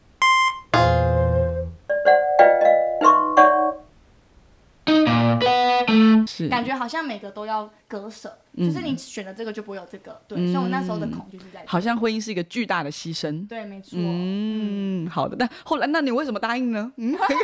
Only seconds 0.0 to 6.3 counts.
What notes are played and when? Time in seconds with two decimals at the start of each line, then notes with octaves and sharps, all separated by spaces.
0.22 C6
0.74 E2 A#2 F4 G#4 C5
1.90 D5
2.05 C5 D5 F#5
2.39 F4 B4 D5 D#5 F5 G5
2.61 D#5 F5
3.01 D#4 B4 E5 C6 C#6
3.37 D#4 C#5 D5 E5 F#5 C#6
4.88 D#4
5.07 A#2
5.42 B4 F#5
5.89 A3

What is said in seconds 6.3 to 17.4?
是感觉好像每个都要割舍，就是你选了这个就不会有这个。对，所以我那时候的恐惧是在。好像婚姻是一个巨大的牺牲。对，没错。嗯，好的。但后来，那你为什么答应呢？嗯，